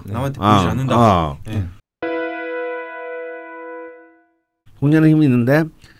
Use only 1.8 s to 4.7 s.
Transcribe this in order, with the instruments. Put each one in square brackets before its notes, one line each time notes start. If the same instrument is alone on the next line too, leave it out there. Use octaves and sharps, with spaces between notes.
[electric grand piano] E4 B4 F5